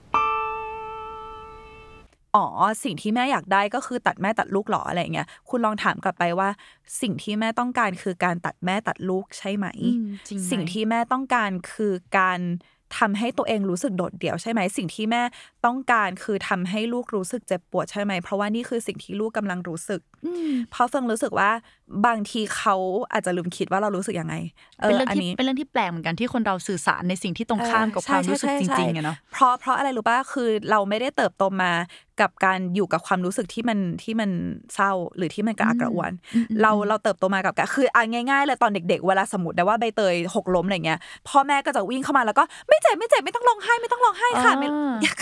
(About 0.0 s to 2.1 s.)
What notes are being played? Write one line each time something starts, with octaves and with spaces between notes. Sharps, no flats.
A4 D6